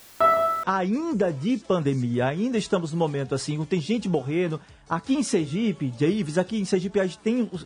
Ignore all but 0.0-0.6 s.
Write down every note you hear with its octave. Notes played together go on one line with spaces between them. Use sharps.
E5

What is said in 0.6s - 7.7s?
Ainda de pandemia, ainda estamos no momento assim, tem gente morrendo. Aqui em Sergipe, de Ives, aqui em Sergipe a gente tem